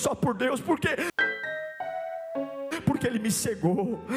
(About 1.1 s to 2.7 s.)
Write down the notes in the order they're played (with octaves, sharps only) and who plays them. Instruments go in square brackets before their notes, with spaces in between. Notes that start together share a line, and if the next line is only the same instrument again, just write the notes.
[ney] A4 [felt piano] G6 B6
[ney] D#5 [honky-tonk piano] A#6
[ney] E5 [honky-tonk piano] F#5
[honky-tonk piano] C#4